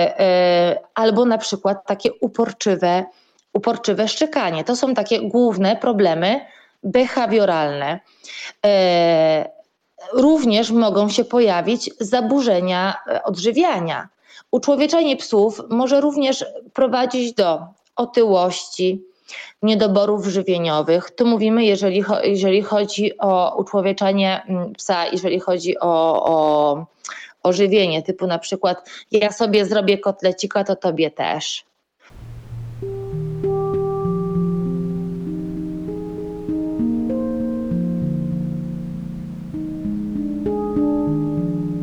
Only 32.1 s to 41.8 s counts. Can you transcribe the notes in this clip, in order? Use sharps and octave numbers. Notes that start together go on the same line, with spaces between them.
A#2
A#2
G4
D#3
G4
G4
F3
F3
C4
F3
D#4
D#4
G#4
G#4
D#4
A#3
C5
A#3
F3
D3
F3
D3
G#3
G#3
D#4
G#3
D4
G#4
D4
D#3
F3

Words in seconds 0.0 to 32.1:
e, albo na przykład takie uporczywe, uporczywe szczekanie. To są takie główne problemy behawioralne. Również mogą się pojawić zaburzenia odżywiania. Uczłowieczenie psów może również prowadzić do otyłości, niedoborów żywieniowych. Tu mówimy, jeżeli, jeżeli chodzi o uczłowieczanie mm, psa, jeżeli chodzi o, o, o żywienie, typu na przykład ja sobie zrobię kotlecika, to tobie też.